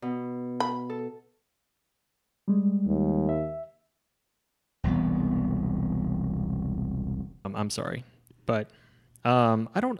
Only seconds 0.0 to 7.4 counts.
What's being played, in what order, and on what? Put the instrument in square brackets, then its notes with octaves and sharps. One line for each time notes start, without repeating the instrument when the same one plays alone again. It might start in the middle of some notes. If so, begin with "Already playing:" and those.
[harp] B2
[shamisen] B5
[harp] A4
[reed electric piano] G3 G#3
[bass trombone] D#2
[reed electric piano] E5
[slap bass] E1 C2 E3 B3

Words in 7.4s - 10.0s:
Um, I'm sorry, but um, I don't.